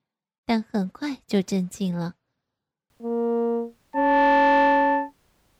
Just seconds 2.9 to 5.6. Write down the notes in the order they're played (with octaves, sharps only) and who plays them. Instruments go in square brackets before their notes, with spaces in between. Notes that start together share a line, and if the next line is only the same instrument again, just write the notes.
[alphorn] A#3
[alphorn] C#4 [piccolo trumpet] A5